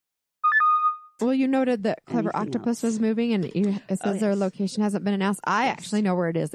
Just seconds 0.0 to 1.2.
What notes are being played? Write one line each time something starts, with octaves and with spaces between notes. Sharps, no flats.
D#6
A6
D#6